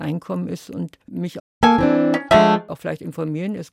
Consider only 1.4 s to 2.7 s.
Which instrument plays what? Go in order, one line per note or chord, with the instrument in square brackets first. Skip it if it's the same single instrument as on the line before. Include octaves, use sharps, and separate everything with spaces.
[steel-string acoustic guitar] A#3 [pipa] A4 G#5
[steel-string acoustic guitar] E3 C4 D4
[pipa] C#4
[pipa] D3 A3 E5 [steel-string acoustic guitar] F3 G#3